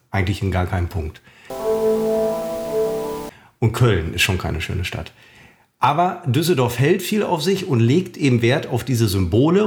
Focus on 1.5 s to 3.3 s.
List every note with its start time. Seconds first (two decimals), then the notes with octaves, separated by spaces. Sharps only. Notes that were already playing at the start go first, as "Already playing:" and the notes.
Already playing: C3 E3 C4
1.59 A3
1.77 A2
1.96 E3
2.13 A#3
2.31 E4
2.50 E3
2.67 D3
2.85 G3
3.03 D4